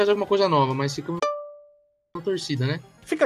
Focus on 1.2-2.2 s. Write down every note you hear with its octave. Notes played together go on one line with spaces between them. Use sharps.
D5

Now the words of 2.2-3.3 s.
na torcida, né? Fica